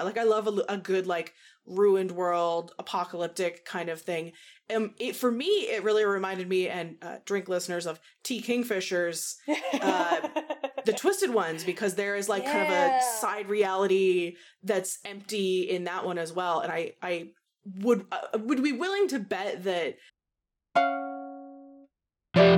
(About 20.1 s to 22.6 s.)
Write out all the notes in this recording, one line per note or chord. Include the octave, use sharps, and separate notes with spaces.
C#4 F5 F#5
F3 G4 C#5 D5 E5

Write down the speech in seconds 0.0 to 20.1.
like I love a, a good like ruined world, apocalyptic kind of thing. Um, it for me, it really reminded me and uh, drink listeners of T Kingfisher's Uh, the Twisted Ones because there is like kind of a side reality that's empty in that one as well. And I, I would uh, would be willing to bet that